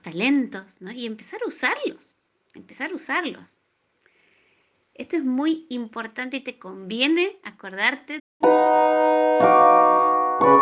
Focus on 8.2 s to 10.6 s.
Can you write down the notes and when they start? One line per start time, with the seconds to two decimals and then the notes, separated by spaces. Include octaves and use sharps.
8.43 D#4 B4 F#5 A#5
9.40 F#4 F5 D6
10.41 C#3 C#4 B4 D5 C#6